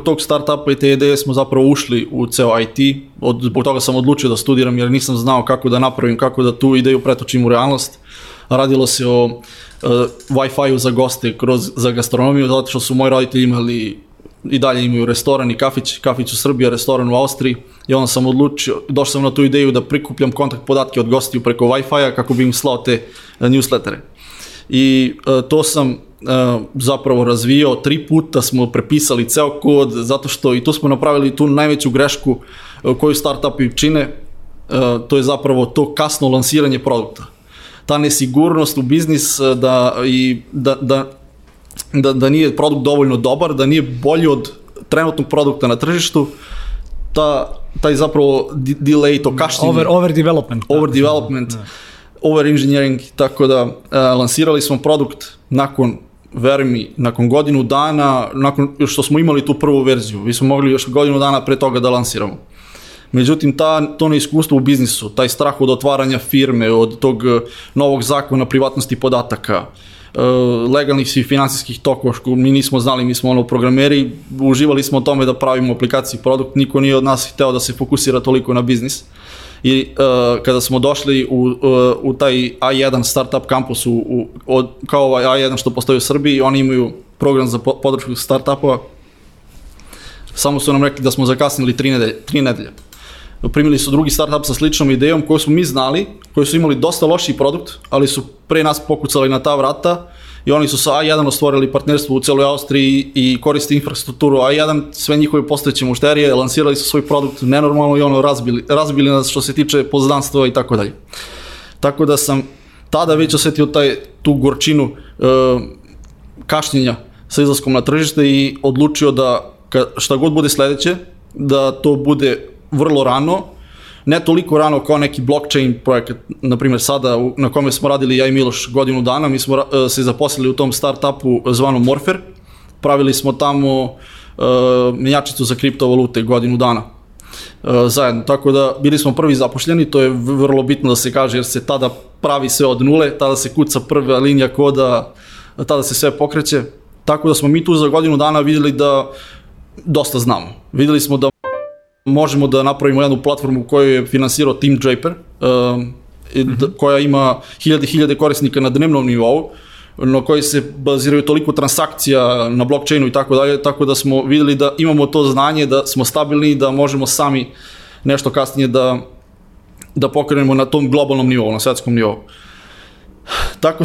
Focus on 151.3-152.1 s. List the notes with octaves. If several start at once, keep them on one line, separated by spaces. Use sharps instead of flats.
C5
D5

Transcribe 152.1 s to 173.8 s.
možemo da napravimo jednu platformu koju je finansirao Team Draper, um, da, koja ima hiljade i hiljade korisnika na dnevnom nivou, na koji se baziraju toliko transakcija na blockchainu i tako dalje, tako da smo videli da imamo to znanje, da smo stabilni da možemo sami nešto kasnije da, da pokrenemo na tom globalnom nivou, na svetskom nivou. Tako